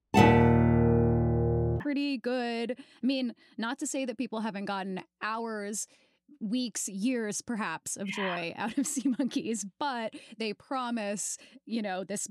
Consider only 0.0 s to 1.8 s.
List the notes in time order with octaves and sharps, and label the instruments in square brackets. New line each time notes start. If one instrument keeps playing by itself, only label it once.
[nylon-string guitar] D#2 A#2 F#5 A5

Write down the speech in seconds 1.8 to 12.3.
a pretty good. I mean, not to say that people haven't gotten hours weeks, years perhaps of joy out of sea monkeys, but they promise, you know, this